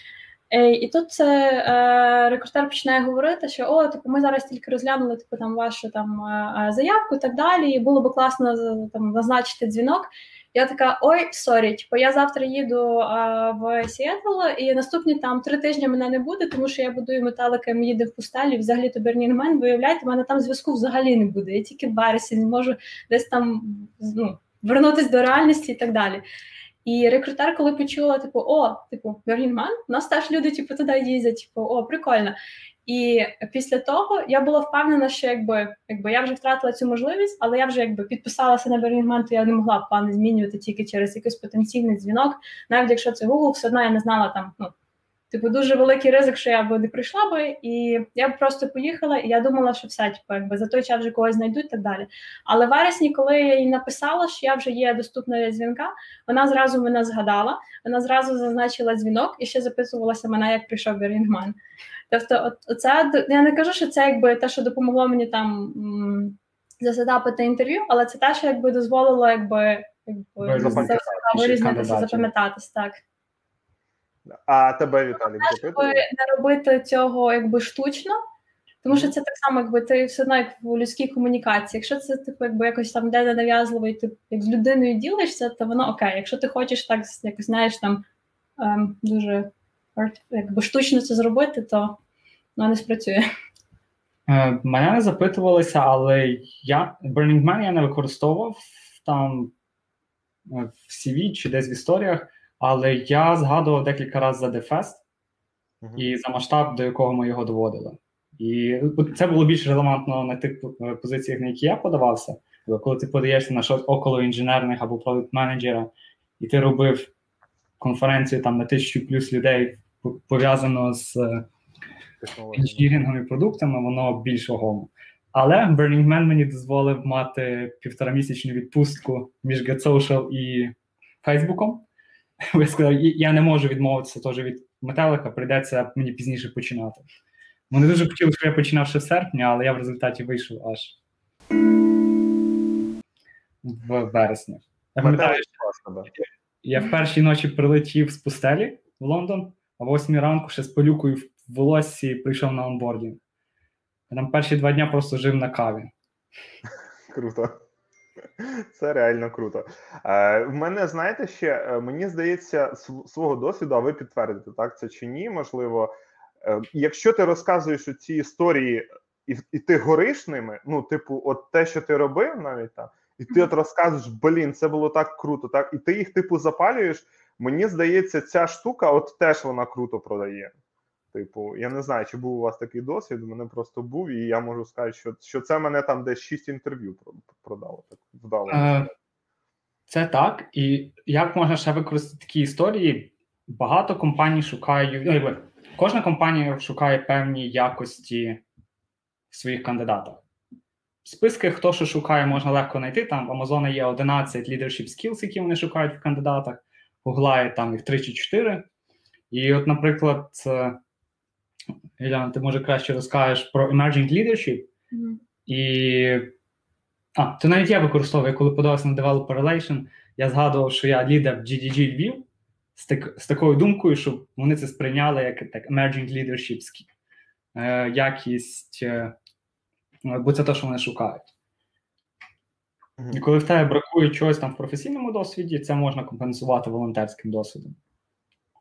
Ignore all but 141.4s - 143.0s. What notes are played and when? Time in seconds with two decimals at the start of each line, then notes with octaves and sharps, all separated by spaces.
141.51 A3 D4 E4